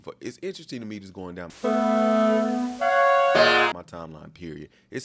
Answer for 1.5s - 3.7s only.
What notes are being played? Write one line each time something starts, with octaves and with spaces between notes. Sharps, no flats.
A3 B3
C#5 F5 F#5
A#2 G#3 D#5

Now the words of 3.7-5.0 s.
my timeline. Period. It's